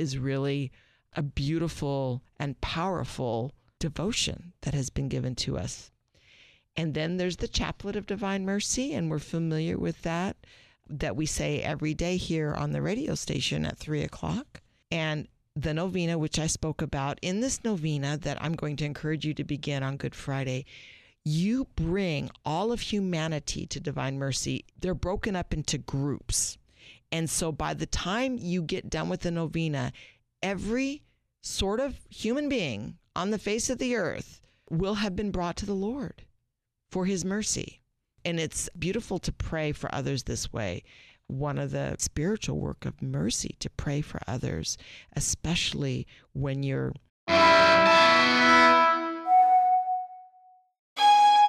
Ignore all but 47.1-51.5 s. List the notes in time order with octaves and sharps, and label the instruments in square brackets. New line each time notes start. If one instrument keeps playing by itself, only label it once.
[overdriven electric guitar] F#2 G3 [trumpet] E4
[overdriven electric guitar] B3 A5
[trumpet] E4
[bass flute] F#5
[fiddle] G#5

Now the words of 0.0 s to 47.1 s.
is really a beautiful and powerful devotion that has been given to us. And then there's the chaplet of divine mercy, and we're familiar with that, that we say every day here on the radio station at three o'clock. And the novena, which I spoke about in this novena that I'm going to encourage you to begin on Good Friday, you bring all of humanity to divine mercy. They're broken up into groups. And so by the time you get done with the novena, every sort of human being on the face of the earth will have been brought to the Lord for his mercy. And it's beautiful to pray for others this way. One of the spiritual work of mercy to pray for others, especially when you're